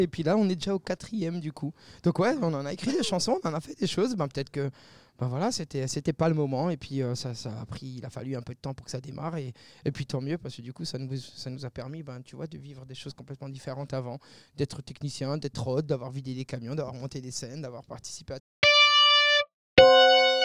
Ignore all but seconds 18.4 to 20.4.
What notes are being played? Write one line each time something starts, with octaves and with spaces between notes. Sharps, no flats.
D5
C5 F#5